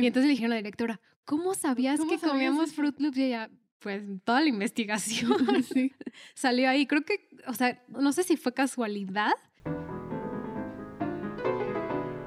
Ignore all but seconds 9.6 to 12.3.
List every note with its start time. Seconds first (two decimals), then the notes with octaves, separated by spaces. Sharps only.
9.66 E2 B3 D4
9.89 B2 G#3
10.10 E2 A3 C4
10.22 G#3 B3
10.33 B2 G#3
10.44 A3
10.55 G#2 C4 E4
10.78 G#3
11.00 G#2 D4 F4
11.23 G#3
11.38 B4
11.44 B2 A4 C5
11.60 G#4 B4
11.67 G#3
11.75 E4 G#4
11.89 B2 B3 D4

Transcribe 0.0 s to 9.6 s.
Y entonces le dijeron a la directora, ¿cómo sabías que comíamos Fruit Loops? Y ella, pues toda la investigación salió ahí. Creo que, o sea, no sé si fue casualidad.